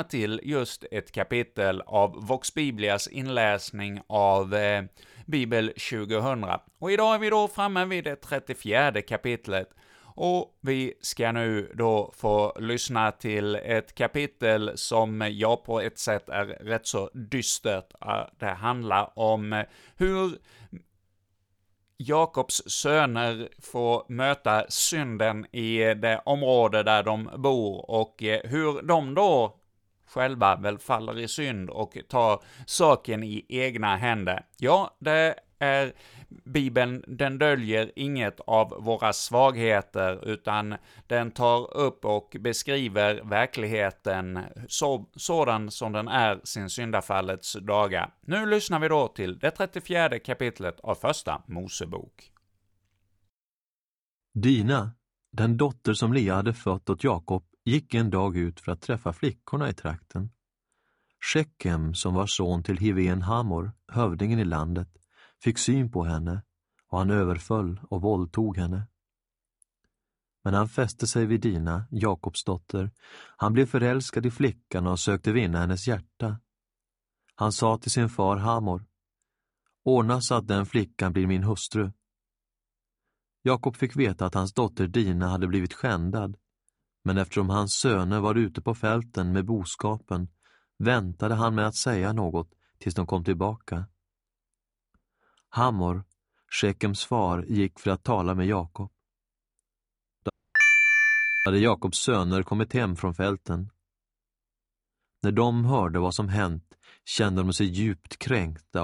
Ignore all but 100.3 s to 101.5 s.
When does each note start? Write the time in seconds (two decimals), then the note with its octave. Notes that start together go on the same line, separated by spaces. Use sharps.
100.55 A6
100.60 D7